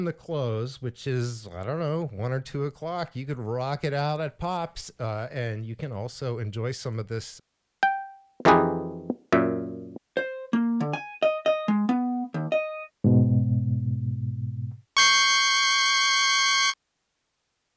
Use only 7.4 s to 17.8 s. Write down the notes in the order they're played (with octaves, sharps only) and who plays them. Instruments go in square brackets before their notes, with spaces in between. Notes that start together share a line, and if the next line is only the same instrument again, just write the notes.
[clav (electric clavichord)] G5
F2 E3 D#4 G4 G#4 B4
F#2 A#2 E5
[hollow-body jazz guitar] C5
A#3
D3
G#5
D#5
D#5
G#3
B3
D#2
D#5
[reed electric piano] G#2 B2
[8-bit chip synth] C#6 G6 C7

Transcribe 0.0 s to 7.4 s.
to close, which is, I don't know, 1 or 2 o'clock. You could rock it out at Pops. Uh, and you can also enjoy some of this.